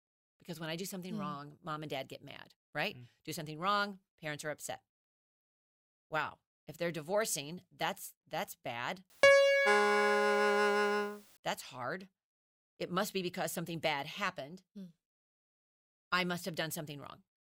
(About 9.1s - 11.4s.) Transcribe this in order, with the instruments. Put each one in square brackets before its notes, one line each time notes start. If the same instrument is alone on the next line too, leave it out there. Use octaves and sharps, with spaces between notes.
[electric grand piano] C#5
[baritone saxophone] G#3